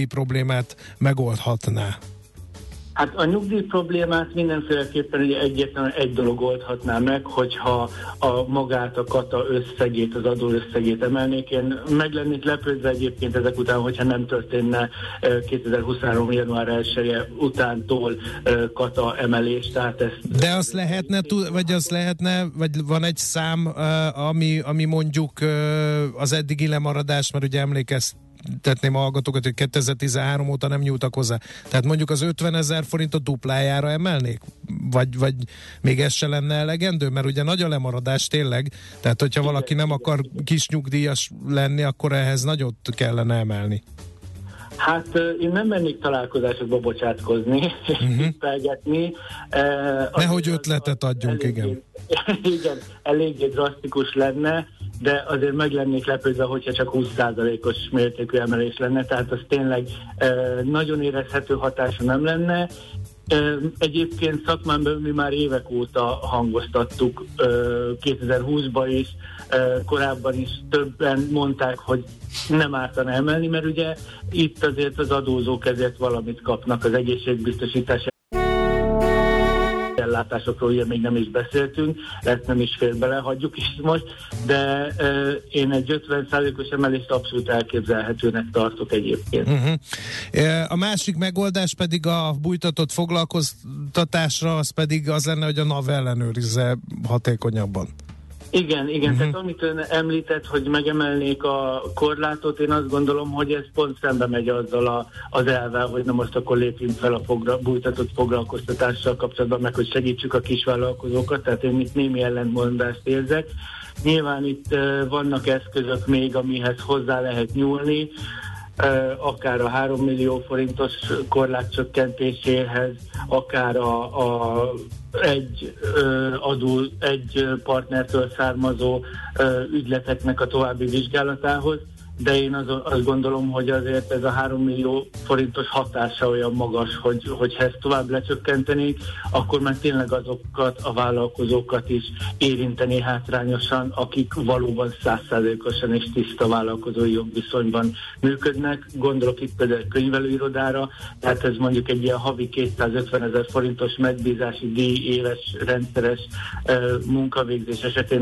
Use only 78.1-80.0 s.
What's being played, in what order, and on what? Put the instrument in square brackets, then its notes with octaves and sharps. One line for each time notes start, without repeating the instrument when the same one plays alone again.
[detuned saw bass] D1 [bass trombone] A3 [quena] F#4
[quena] F#4